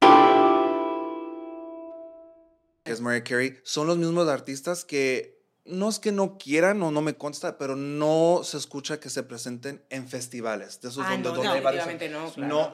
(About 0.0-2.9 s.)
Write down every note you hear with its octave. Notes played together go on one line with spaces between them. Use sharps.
D4 E4 F4 G4 A4 B4